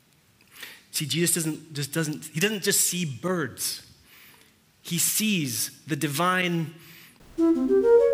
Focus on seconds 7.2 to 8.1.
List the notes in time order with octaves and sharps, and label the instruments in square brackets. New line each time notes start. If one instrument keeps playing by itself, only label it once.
[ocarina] E4
C4
G4
A#4
C#5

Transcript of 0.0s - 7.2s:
See, Jesus doesn't just doesn't, he doesn't just see birds. He sees the divine,